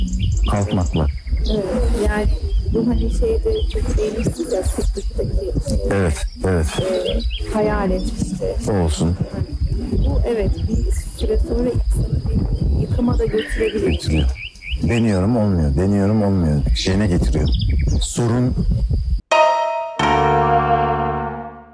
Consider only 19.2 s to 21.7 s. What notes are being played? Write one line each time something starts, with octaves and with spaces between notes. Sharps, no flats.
D#5 E5 A#5
D2 A#3 A4 A#4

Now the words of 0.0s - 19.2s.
Kalkmak var. Evet, yani bu hani şeyde değmişsiniz ya sıklıktaki Evet, evet. e, hayalet işte. O olsun. Bu evet bir süre sonra insanı bir yıkıma da götürebilir. Getiriyor. Deniyorum olmuyor, deniyorum olmuyor. Şeyine getiriyor. Sorun